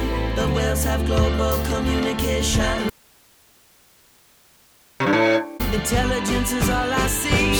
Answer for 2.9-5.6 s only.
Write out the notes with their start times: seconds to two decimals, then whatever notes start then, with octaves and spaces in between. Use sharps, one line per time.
5.00 C3
5.06 G2
5.13 A2